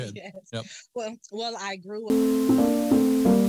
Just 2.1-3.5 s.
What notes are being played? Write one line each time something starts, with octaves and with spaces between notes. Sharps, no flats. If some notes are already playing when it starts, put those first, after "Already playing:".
Already playing: A3 C4
C4
A#3 D4
A3 C4
G3 A#3